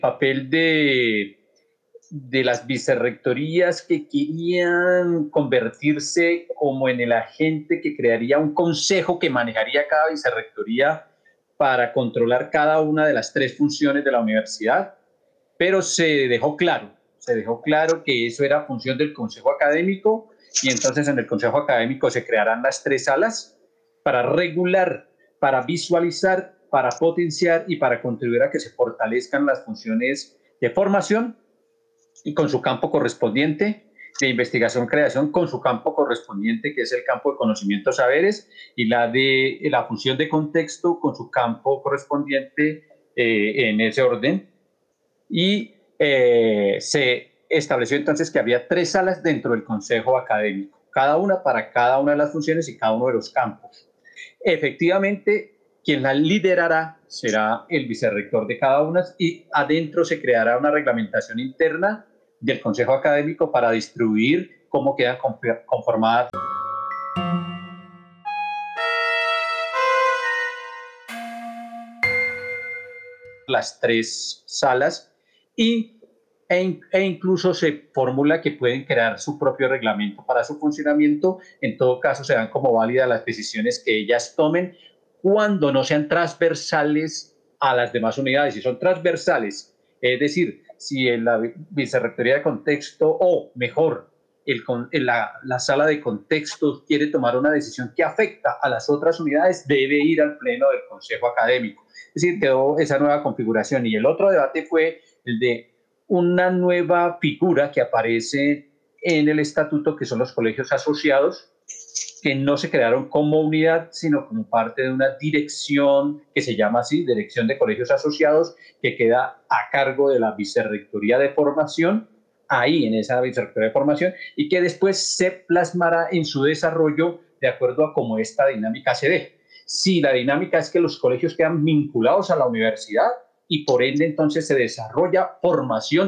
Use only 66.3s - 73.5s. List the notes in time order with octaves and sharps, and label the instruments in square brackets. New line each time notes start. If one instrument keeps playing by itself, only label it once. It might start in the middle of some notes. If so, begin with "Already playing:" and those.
[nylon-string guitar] C#5 [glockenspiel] C#6 D6 E6
[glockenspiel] B6
[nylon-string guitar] F3 [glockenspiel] F7
[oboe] G#5
[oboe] A#4 [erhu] E5
[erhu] B4 [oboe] C5
[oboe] A#5
[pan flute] A#3
[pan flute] B4 [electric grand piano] C7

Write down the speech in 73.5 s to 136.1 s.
las tres salas y, e, e, incluso se formula que pueden crear su propio reglamento para su funcionamiento. En todo caso, serán como válidas las decisiones que ellas tomen cuando no sean transversales a las demás unidades. Si son transversales, es decir, si en la vicerrectoría de contexto o mejor, el, la, la, sala de contexto quiere tomar una decisión que afecta a las otras unidades, debe ir al pleno del Consejo Académico. Es decir, quedó esa nueva configuración. Y el otro debate fue el de una nueva figura que aparece en el estatuto, que son los colegios asociados, que no se crearon como unidad, sino como parte de una dirección que se llama así, Dirección de Colegios Asociados, que queda a cargo de la Vicerrectoría de Formación, ahí en esa Vicerrectoría de Formación, y que después se plasmará en su desarrollo de acuerdo a cómo esta dinámica se ve. Si la dinámica es que los colegios quedan vinculados a la universidad, y por ende entonces se desarrolla formación